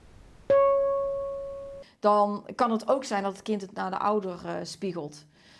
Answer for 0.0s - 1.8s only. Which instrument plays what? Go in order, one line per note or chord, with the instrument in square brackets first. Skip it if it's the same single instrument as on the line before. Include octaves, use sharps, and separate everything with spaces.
[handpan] C#5